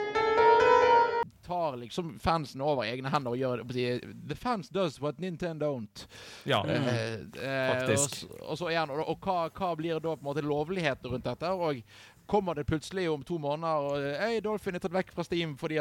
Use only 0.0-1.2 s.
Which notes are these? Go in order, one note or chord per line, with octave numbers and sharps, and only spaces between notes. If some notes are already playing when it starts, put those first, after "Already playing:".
Already playing: G#4
A4
A#4
B4
A#4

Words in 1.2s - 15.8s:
tar liksom fansen over egne hender og gjør det. si, The fans does what Nintendo don't. Ja, Eh, eh, Faktisk. Og, og så igjen, og, og hva, hva blir da på en måte lovligheten rundt dette? Og kommer det plutselig om to måneder og Hei, Dolphin er tatt vekk fra Steam fordi